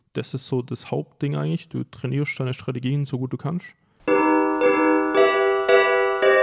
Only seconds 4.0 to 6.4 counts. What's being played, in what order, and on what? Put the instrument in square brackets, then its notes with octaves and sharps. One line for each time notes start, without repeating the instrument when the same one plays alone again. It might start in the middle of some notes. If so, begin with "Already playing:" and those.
[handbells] D#4 G4 B4
D#4 G4 B4
G4 B4 E5
G4 B4 E5
G4 C5 D#5